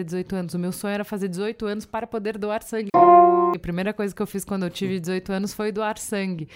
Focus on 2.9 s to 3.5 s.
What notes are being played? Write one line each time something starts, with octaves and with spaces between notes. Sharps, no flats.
F#3 F4